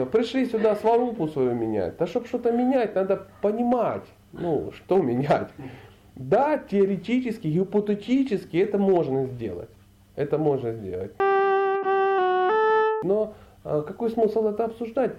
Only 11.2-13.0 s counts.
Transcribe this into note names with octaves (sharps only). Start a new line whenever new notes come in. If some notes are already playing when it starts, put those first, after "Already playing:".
Already playing: G4
G4
F#4
A4